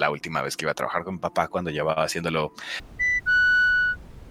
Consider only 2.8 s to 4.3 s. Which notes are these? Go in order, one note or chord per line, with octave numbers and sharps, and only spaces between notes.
B6
F#6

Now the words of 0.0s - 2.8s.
la última vez que iba a trabajar con papá cuando llevaba haciéndolo